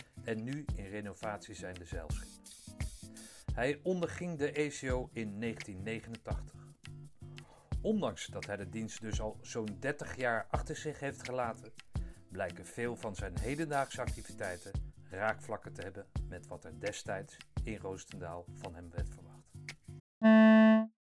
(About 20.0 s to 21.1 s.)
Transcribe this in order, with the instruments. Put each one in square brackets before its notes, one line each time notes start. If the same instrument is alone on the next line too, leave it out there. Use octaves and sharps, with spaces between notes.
[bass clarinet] A3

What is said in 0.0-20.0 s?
en nu in renovatie zijnde zeilschip. Hij onderging de ECO in 1989. Ondanks dat hij de dienst dus al zo'n 30 jaar achter zich heeft gelaten, blijken veel van zijn hedendaagse activiteiten raakvlakken te hebben met wat er destijds in Roostendaal van hem werd verwacht.